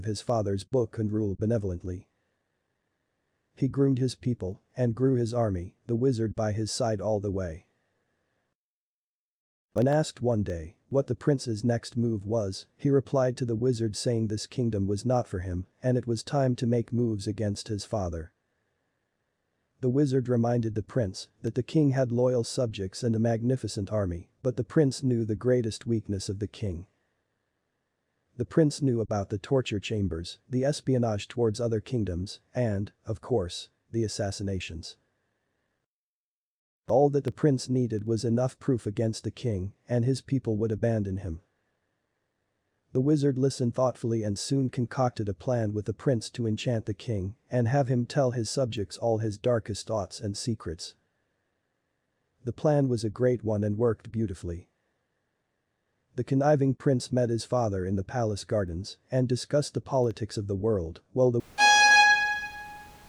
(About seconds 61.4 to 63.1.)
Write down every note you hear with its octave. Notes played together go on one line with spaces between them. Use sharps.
G#5